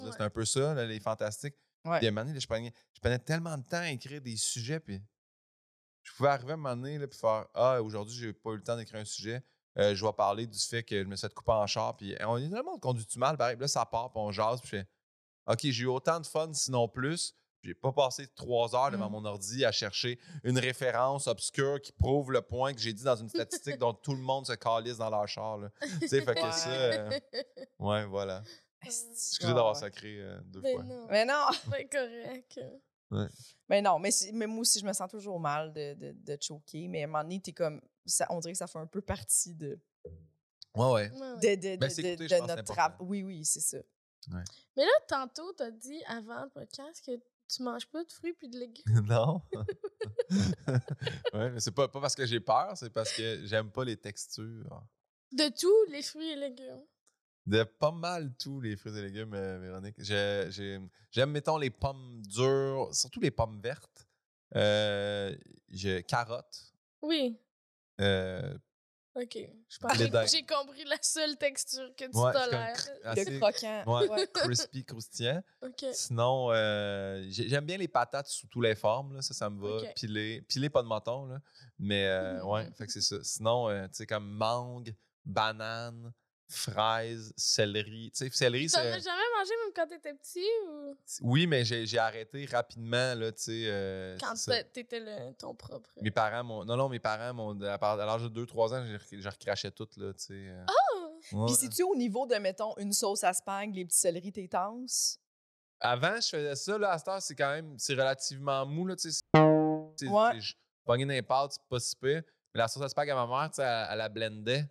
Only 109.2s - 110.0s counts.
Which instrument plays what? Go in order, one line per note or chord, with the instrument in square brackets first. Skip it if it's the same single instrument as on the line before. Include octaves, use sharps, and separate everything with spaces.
[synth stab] D#3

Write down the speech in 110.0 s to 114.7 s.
c'est- Ouais. Je pognais dans les pâtes, c'est pas si pire. Mais la sauce à spag à ma mère, tu sais, elle, elle la blendait.